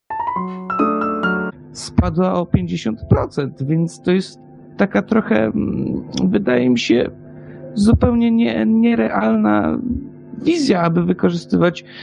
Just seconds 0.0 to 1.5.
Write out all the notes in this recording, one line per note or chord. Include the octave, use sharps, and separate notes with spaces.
A5
A#5
B5
F#3 C6
E6
A3 D4 D#6
E6
F#3 F6